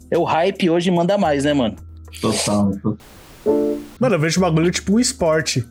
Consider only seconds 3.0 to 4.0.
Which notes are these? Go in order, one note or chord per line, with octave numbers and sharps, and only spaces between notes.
A3 D4 F4 A4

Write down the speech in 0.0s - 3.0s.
É o hype hoje manda mais, né, mano? Total, total.